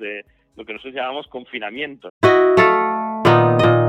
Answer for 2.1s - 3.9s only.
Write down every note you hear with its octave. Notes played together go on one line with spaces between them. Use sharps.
E4 F#4 D#5
A3 A4 F5
A#2 D#3 B3 D#4
A#2 D#5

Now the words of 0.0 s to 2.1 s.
de lo que nosotros llamamos confinamiento,